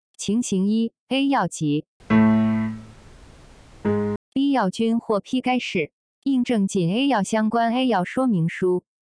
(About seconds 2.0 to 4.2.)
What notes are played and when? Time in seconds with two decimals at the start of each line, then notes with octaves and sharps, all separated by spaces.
2.10 A2 A3
3.85 G#2 G#3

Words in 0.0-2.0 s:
情形一：A 药及